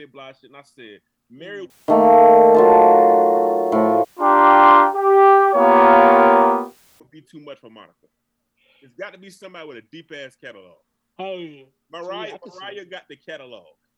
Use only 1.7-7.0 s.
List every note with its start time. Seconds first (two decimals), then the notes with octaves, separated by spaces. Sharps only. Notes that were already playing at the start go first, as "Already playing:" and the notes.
1.88 D#3 A3 A#3
2.55 F#3 F4 A5
3.72 A2 F3
4.20 D4 F4 G4 G5 A#5 C6
4.95 G4
5.54 A#3 B3 F4 G4 A#4 C#5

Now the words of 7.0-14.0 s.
would be too much for Monica. It's got to be somebody with a deep ass catalog. Oh yeah, Mariah, Yeah, I can see Mariah got the catalog